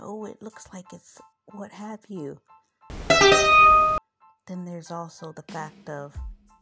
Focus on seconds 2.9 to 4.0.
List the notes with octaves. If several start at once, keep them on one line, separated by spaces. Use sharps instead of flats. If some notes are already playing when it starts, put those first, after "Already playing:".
E5
G4
D#5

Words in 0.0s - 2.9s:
Oh, it looks like it's what have you